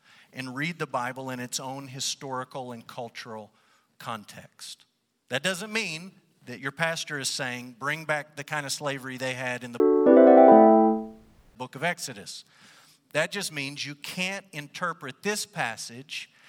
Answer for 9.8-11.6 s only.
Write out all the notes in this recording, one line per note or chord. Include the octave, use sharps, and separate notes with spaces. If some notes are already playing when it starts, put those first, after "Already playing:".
Already playing: D4 F#4 A4
C4 E4 G4 B4 D5
C5 E5
D5 F#5
E5 G5
A3 E4 A4 G5 B5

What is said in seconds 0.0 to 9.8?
and read the Bible in its own historical and cultural context. That doesn't mean that your pastor is saying, bring back the kind of slavery they had in the